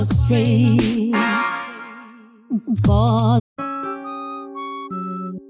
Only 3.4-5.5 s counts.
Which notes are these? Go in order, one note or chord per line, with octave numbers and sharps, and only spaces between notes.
C#4 E6
G4
D#6
C#6
F#3 E6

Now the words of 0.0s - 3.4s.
astray. For